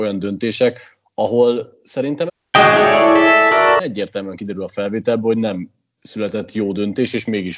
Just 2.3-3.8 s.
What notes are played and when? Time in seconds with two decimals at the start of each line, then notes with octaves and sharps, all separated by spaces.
2.55 G#3 F#4 G#4 D#5 G5
2.75 E4 G#4 A4 C#5 D5
3.15 A4 E5
3.51 F#4 A4 A#4 D5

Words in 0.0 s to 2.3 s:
olyan döntések, ahol szerintem